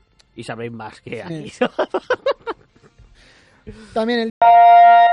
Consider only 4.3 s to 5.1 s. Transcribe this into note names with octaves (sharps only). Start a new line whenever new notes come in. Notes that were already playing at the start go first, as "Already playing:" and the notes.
F5 A#5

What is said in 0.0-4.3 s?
Y sabréis más que aquí. También el